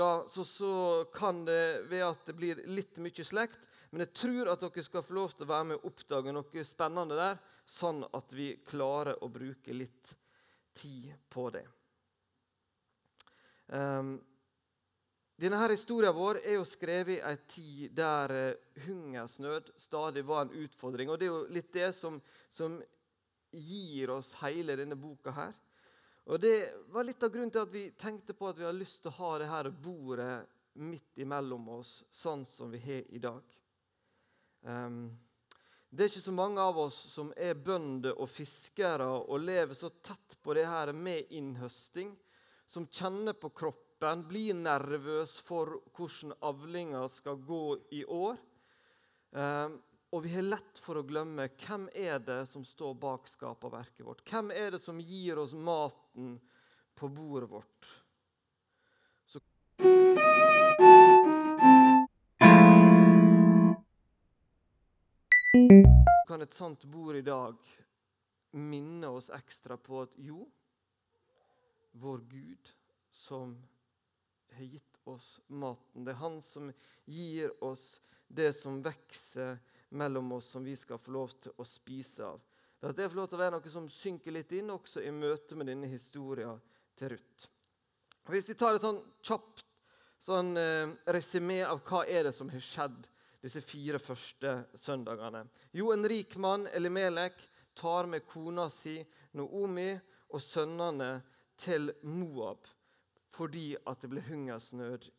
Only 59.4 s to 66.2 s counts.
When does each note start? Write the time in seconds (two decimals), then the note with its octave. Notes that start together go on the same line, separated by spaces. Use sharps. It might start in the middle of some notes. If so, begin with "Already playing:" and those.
59.80 F#4
60.19 D#5
60.80 F#4 A5
61.24 D#4
61.60 C4 A5
62.41 F3 G#3 A3 E4 F4
65.32 B6
65.54 B3
65.70 G3
65.85 B1
66.07 F5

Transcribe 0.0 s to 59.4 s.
da, så, så, kan det være at det blir litt mye slekt. Men jeg tror at dere skal få lov til å være med og oppdage noe spennende der, sånn at vi klarer å bruke litt tid på det. Um, denne Historien vår er jo skrevet i en tid der uh, hungersnød stadig var en utfordring. og Det er jo litt det som, som gir oss hele denne boka her. Og Det var litt av grunnen til at vi tenkte på at vi har lyst til å ha det her bordet midt imellom oss, sånn som vi har i dag. Um, det er ikke så mange av oss som er bønder og fiskere og lever så tett på det her med innhøsting, som kjenner på kroppen, blir nervøs for hvordan avlinga skal gå i år. Um, og vi har lett for å glemme hvem er det som står bak skaperverket vårt. Hvem er det som gir oss maten på bordet vårt? Så